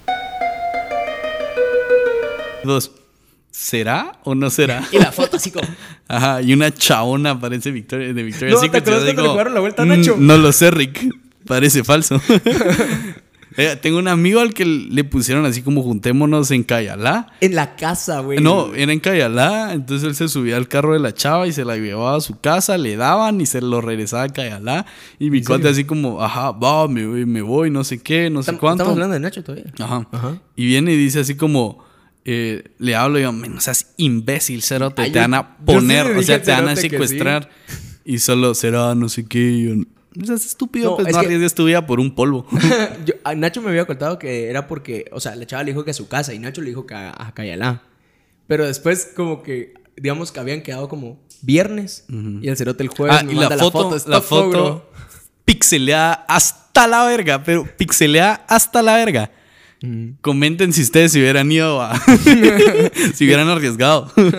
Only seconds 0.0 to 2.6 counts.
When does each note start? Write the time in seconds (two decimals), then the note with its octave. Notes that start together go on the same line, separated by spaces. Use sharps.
0.08 F#5
0.41 F5
0.74 F5
0.91 D5
1.07 D#5
1.24 D#5
1.40 D5
1.57 B4
1.73 B4
1.90 B4
2.06 A#4
2.23 D5
2.39 D#5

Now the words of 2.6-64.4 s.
vos, ¿será o no será? Y la foto así como. Ajá, y una chabona parece Victoria, de Victoria No, ¿te acuerdas cuando digo, le jugaron la vuelta a "Mm, Nacho?" No lo sé, Rick. Parece falso. Eh, tengo un amigo al que le pusieron así como juntémonos en Cayalá. En la casa, güey. No, era en Cayalá, entonces él se subía al carro de la chava y se la llevaba a su casa, le daban y se lo regresaba a Cayalá. Y mi cuate así como, ajá, va, me voy, me voy, no sé qué, no sé cuánto. Estamos hablando de Nacho todavía. Ajá. Ajá. Y viene y dice así como, eh, le hablo y yo, "Men, no seas imbécil, cerote, Ay, te yo- van a yo sí poner, o sea, te van a secuestrar. Y solo será no sé qué. yo, no seas estúpido, No, pues es no arriesgues tu vida por un polvo. Yo- a Nacho me había contado que era porque, o sea, la chava le dijo que a su casa y Nacho le dijo que a, a Cayalá. Pero después, como que, digamos que habían quedado como viernes y el cerote el jueves ah, me y manda la foto, la foto pixeleada hasta la verga, pero pixeleada hasta la verga. Comenten si ustedes se hubieran ido a... si hubieran arriesgado.